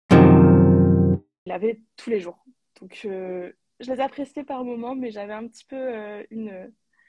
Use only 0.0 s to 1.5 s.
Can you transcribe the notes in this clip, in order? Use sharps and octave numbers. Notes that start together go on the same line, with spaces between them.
F#2 C3 D#3 F3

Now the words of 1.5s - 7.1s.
lavais tous les jours. Donc euh, je les appréciais par moments, mais j'avais un petit peu euh, une,